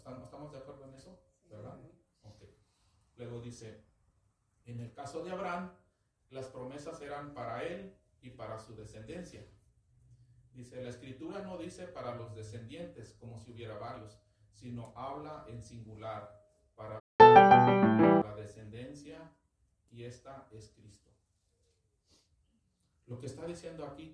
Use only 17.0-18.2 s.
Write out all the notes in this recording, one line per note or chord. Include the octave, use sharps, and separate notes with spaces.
B2 A4 A5
G3 G5
B2 G5
G3
A2
E3 G3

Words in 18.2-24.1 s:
la descendencia y esta es Cristo. Lo que está diciendo aquí